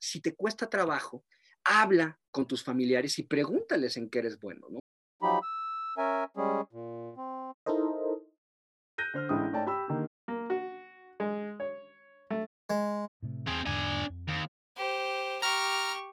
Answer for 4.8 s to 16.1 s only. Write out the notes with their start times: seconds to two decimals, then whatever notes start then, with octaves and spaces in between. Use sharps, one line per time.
5.22 F3 F#3 D#4 G4 B5
5.42 E6
5.98 C#4 A#4 E5 G#5
6.37 G3 G#3 C#4 G#4
6.73 A#2
7.17 C4
7.66 D#4 E4 A4 A#4 C5 D#5
8.98 F#6 G6 A#6 D#7
9.14 D3 C5 F6
9.29 A1 G#3 D4 E4 G5 D#6
9.52 G#2 A3 C#5 D5 G5 A5
9.67 G4 B5 E6
9.88 D3 D#3 A#3 G4
10.28 A#3
10.50 F#4
11.20 G#3
11.60 C#5
12.30 A3
12.70 G#3
13.22 A2 C3 A3
13.48 E2 C4 G#4
13.66 E2 G#2 D3 D4 G#5
14.09 F2
14.28 D#2
14.77 G4 C5
15.42 G4 A#5 C#6 F6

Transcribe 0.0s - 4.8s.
Si te cuesta trabajo, habla con tus familiares y pregúntales en qué eres bueno, ¿no?